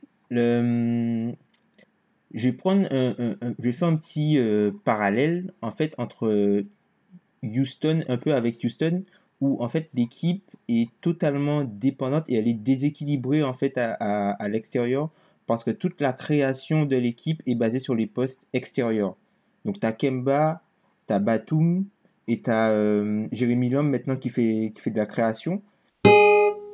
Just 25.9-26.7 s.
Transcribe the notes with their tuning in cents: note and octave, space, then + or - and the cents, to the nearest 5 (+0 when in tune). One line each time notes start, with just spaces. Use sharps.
G#4 +0 D#5 -35